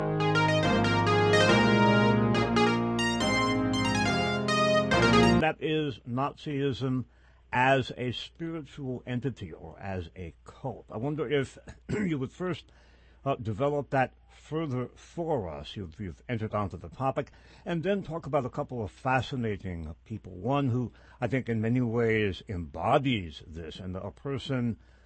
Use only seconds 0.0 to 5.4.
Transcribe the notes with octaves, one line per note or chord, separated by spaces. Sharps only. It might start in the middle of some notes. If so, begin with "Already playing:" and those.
Already playing: G#1 G#2 D#3 G#3
G#4
A#4
D#5
G#1 G#2 F3 A#3 C5
A#4
G#4
D#5
C5
C2 A#2 G#3 A#4
A#1 A#2 A#3 G#4
G#4
A#4
A#5
A#1 G#2 G#3 C4 C6
C6
A#5
G#5
F2 C3 G#3 F5
D#5
C2 A#2 F3 A#3 C5
A#4
G#4
A#5